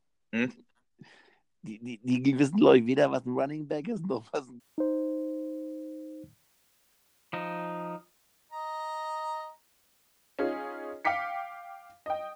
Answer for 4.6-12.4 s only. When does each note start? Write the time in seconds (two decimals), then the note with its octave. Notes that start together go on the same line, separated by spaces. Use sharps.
4.78 D#4 C5
7.33 F3 D#4
8.52 D#5 A#5
10.39 C#4 D#4 F4 G#4
11.05 F5 G5 D6 B6 C#7
12.06 D#5 G5